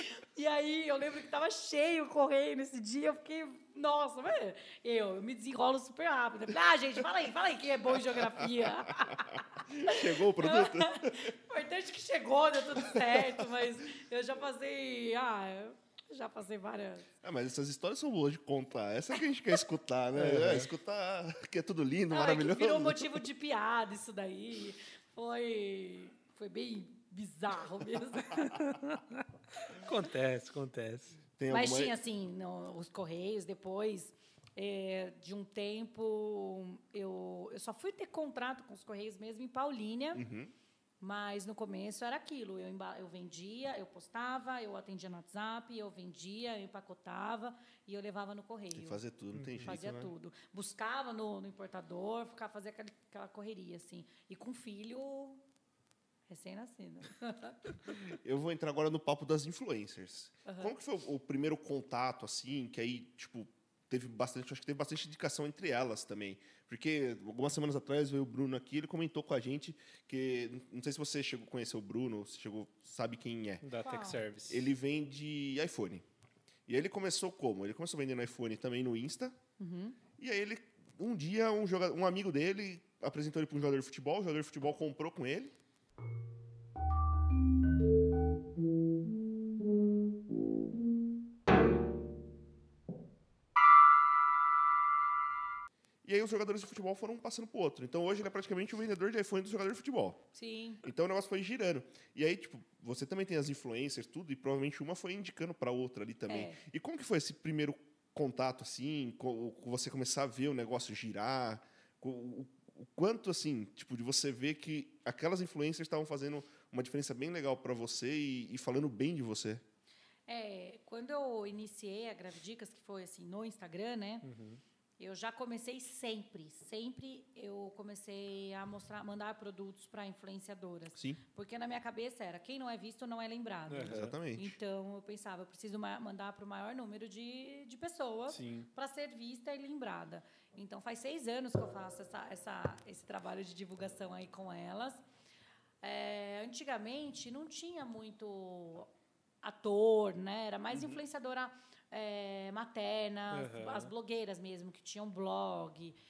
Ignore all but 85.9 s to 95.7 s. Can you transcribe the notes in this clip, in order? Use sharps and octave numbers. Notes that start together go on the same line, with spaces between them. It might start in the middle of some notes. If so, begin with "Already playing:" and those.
A#2
D#2
D6
D#2
C4
D#3
A4
D#2
E3
A3
G#3
A1
A#3
D2 A#2 D#3 F#3 G3 A3
B5 D6 E6 F6 B6 C7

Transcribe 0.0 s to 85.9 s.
E aí eu lembro que tava cheio o correio nesse dia. Eu fiquei, nossa, mas eu, eu me desenrolo super rápido. Eu falei, ah, gente, fala aí, fala aí que é bom em geografia. Chegou o produto? Importante que chegou, deu tudo certo, mas eu já passei. Ah, já passei várias. Ah, mas essas histórias são boas de contar. Essa que a gente quer escutar, né? É, escutar que é tudo lindo, Ah, é que maravilhoso. virou motivo de piada isso daí. Foi, foi bem bizarro mesmo. Acontece, acontece. Tem Mas alguma- tinha, assim, no- os Correios, depois é, de um tempo, eu, eu só fui ter contrato com os Correios mesmo em Paulínia. Uhum. Mas no começo era aquilo, eu, eu vendia, eu postava, eu atendia no WhatsApp, eu vendia, eu empacotava e eu levava no correio. Tem que fazer tudo, não tem jeito, Fazia né? tudo. Buscava no, no importador, ficava fazia aquela, aquela correria, assim. E com filho recém-nascido. Eu vou entrar agora no papo das influencers. Como que foi o, o primeiro contato, assim, que aí, tipo, teve bastante, acho que teve bastante indicação entre elas também. Porque algumas semanas atrás veio o Bruno aqui, ele comentou com a gente que, não sei se você chegou a conhecer o Bruno, se chegou, sabe quem é. Da Qual? Tech Service. Ele vende iPhone. E aí ele começou como? Ele começou vendendo iPhone também no Insta. E aí ele, um dia, um, joga, um amigo dele apresentou ele para um jogador de futebol, o jogador de futebol comprou com ele.